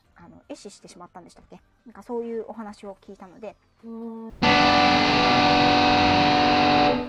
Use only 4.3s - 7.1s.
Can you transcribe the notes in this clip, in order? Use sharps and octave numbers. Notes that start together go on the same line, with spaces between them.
B3 D4